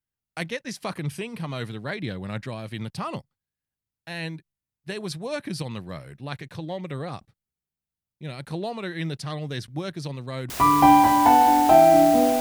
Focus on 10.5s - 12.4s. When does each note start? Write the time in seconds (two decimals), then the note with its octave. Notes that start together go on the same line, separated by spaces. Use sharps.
10.60 D3 B5 D6
10.82 D4 G5 B5
11.04 D4 G5 B5
11.26 B3 F#5 A5
11.47 D4
11.69 E3 E5 G5
11.92 D4
12.13 B3